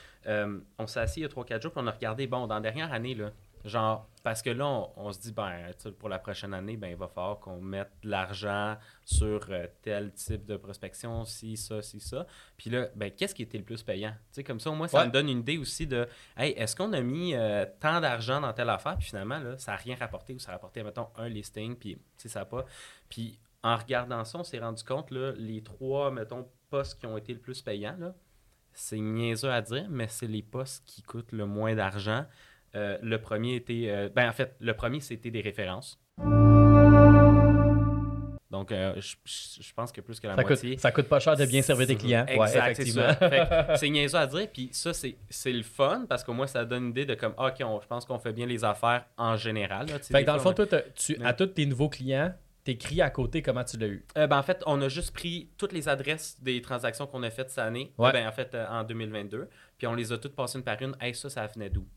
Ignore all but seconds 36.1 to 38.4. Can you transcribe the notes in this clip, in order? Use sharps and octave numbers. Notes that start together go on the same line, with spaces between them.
A1 D4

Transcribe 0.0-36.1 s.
Euh, on s'est assis il y a 3-4 jours, puis on a regardé, bon, dans la dernière année, là, Genre, parce que là, on, se dit, ben, pour la prochaine année, ben, il va falloir qu'on mette de l'argent sur euh, tel type de prospection, si, ça, si, ça. Puis là, ben, qu'est-ce qui était le plus payant? Tu sais, comme ça, au moins, ça me donne une idée aussi de, hey, est-ce qu'on a mis euh, tant d'argent dans telle affaire, puis finalement, là, ça n'a rien rapporté, ou ça a rapporté, mettons, un listing, puis, ça n'a pas. Puis, en regardant ça, on s'est rendu compte, là, les trois, mettons, postes qui ont été le plus payants, là, c'est niaiseux à dire, mais c'est les postes qui coûtent le moins d'argent. Euh, le premier était. Euh, ben, en fait, le premier, c'était des références.